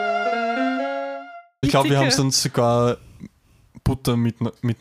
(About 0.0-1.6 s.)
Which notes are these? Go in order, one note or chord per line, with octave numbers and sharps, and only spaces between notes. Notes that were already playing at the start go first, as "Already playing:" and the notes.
Already playing: G#3 F5
B3
A#3
C4
C#4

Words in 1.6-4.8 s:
ich glaube, wir haben dann sogar Butter mit, mit